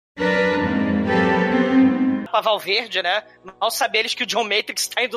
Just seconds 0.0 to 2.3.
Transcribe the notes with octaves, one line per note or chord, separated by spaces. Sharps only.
F#3 D4 A#4 B4
F2 G#2 G#3 A#3
F#3 A#3 C4 G4 A4 B4
B3 C4
G#2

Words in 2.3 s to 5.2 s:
pra Valverde, né? Mal saber eles que o John Matrix tá indo